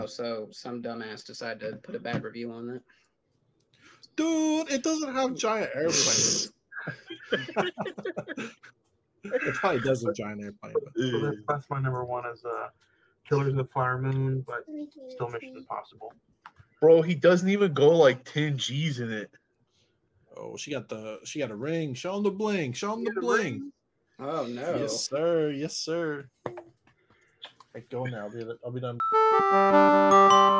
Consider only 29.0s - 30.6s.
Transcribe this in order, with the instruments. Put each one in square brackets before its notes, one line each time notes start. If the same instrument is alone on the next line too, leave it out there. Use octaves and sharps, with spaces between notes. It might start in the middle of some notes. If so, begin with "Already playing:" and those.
Already playing: [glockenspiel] E6
[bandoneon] A4
G4
G3
D4
G3
[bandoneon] G4 [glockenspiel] D6
[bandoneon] G3 [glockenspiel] C6